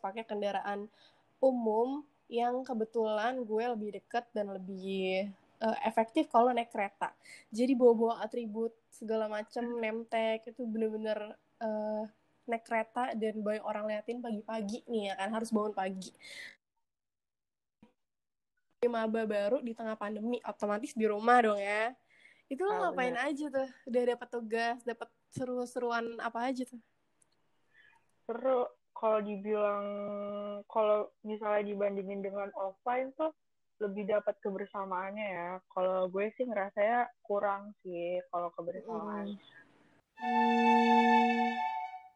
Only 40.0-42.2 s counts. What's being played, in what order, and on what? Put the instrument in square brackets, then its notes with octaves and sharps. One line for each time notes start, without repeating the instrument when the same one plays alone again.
[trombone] A#3 [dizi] F#5 [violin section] A5